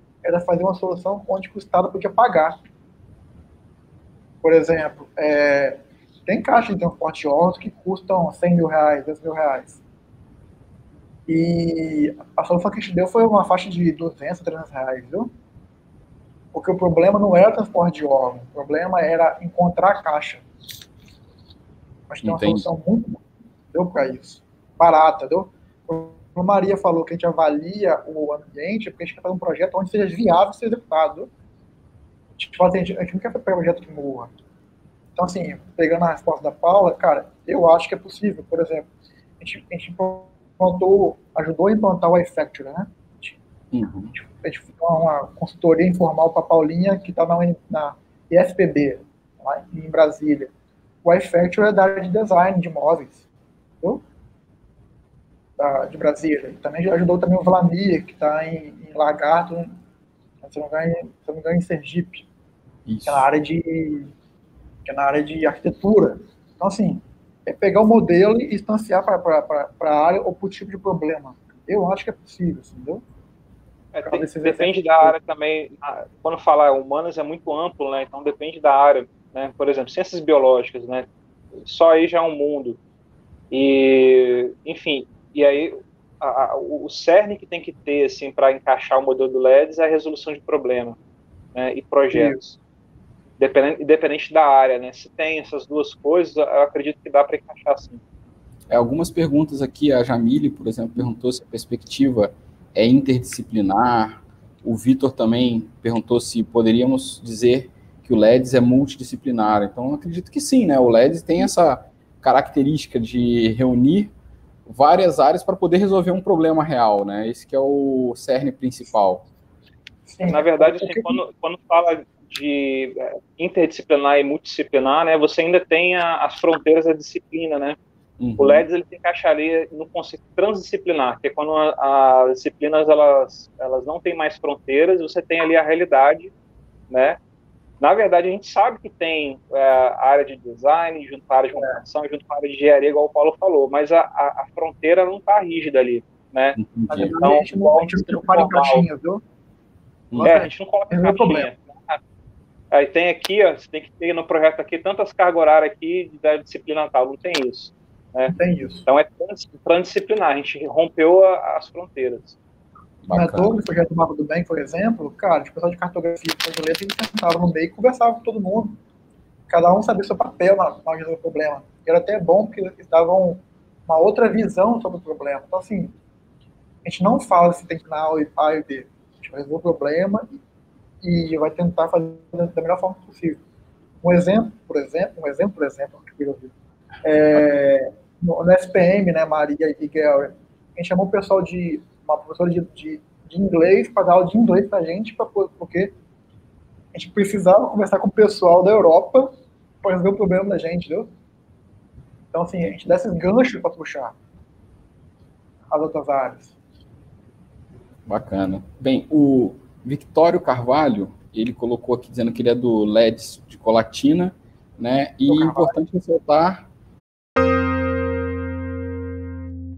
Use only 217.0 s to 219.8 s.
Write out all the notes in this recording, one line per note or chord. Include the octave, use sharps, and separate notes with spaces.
F2 C4 A#4 C5 D#6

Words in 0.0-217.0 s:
era fazer uma solução onde o Estado podia pagar. Por exemplo, é, tem caixas de transporte de órgãos que custam 100 mil reais, 10 mil reais. E a solução que a gente deu foi uma faixa de 200, 300 reais, viu? Porque o problema não era transporte de órgãos, o problema era encontrar a caixa. Mas tem uma Entendi. solução muito deu para isso. Barata, deu? Maria falou que a gente avalia o ambiente, porque a gente quer fazer um projeto onde seja viável ser executado. Tipo, assim, a, gente, a gente não quer fazer um projeto que morra. Então, assim, pegando a resposta da Paula, cara, eu acho que é possível. Por exemplo, a gente, a gente implantou, ajudou a implantar o iFactory, né? A gente, uhum. a gente fez uma consultoria informal para a Paulinha, que está na, na IFPB, lá em Brasília. O iFactory é da área de design de móveis. Entendeu? da, de Brasília. Também ajudou também o Vlamir, que está em, em Lagarto, engano, se não me engano em Sergipe, Isso. que é na área de que é na área de arquitetura. Então, assim, é pegar o modelo e instanciar para a área ou para o tipo de problema. Eu acho que é possível, assim, entendeu? É, tem, depende da área também. Quando falar humanas é muito amplo, né? Então depende da área, né? Por exemplo, ciências biológicas, né? Só aí já é um mundo. E, enfim, e aí a, a, o cerne que tem que ter assim para encaixar o modelo do LEDs é a resolução de problema né, e projetos. Dependente, independente da área, né? Se tem essas duas coisas, eu acredito que dá para encaixar assim. É, algumas perguntas aqui, a Jamile, por exemplo, perguntou se a perspectiva é interdisciplinar. O Vitor também perguntou se poderíamos dizer que o LEDs é multidisciplinar. Então, acredito que sim, né? O LEDs tem essa característica de reunir várias áreas para poder resolver um problema real, né? Esse que é o cerne principal. Sim, Na verdade, assim, quando, quando fala de é, interdisciplinar e multidisciplinar, né, você ainda tem a, as fronteiras da disciplina, né? Uhum. O LEDS ele se encaixaria no conceito transdisciplinar, que é quando as disciplinas elas, elas não têm mais fronteiras, você tem ali a realidade, né? Na verdade, a gente sabe que tem é, a área de design, junto com a área de computação, é. junto com a área de engenharia, igual o Paulo falou, mas a, a, a fronteira não está rígida ali, né? Entendi. Então, a gente não, a gente não fala em caixinha, viu? É, a gente não coloca em caixinha. Problema. Aí tem aqui, ó, você tem que ter no projeto aqui tantas cargas horárias aqui da disciplina tal, não tem isso. Né? Não tem isso. Então é transdisciplinar, a gente rompeu a, as fronteiras. Bacana. No projeto Mapa do Bem, por exemplo, cara, o pessoal de cartografia e controleta, eles sentavam no meio e conversavam com todo mundo. Cada um sabia seu papel na, na resolver o problema. E era até bom porque eles davam uma outra visão sobre o problema. Então, assim, a gente não fala se tem que A e A e B. A gente vai resolver o problema e, e vai tentar fazer da melhor forma possível. Um exemplo, por exemplo, um exemplo, por exemplo, que eu vi, é, no, no SPM, né, Maria e Gary, a gente chamou o pessoal de uma professora de, de, de inglês para dar aula de inglês para a gente, pra, porque a gente precisava conversar com o pessoal da Europa para resolver o problema da gente? Então, assim, a gente dá esses ganchos para puxar as outras áreas. Bacana. Bem, o Victório Carvalho, ele colocou aqui dizendo que ele é do LEDs de Colatina, né? E é importante ressaltar